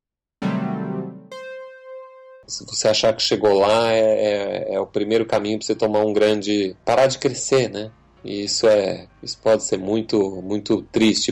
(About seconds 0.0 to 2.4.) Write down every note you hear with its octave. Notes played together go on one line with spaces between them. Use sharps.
C3 D#3 F#3 G3 A3 C4
C5